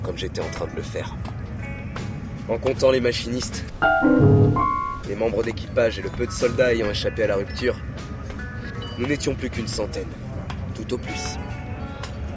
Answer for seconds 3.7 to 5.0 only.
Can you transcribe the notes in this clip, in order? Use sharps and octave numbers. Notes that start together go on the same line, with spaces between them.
E5 F#5 G5 F6
D#3 C4 D4 B4
D1 G1 G#4
C6 C#6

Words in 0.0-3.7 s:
comme j'étais en train de le faire. En comptant les machinistes,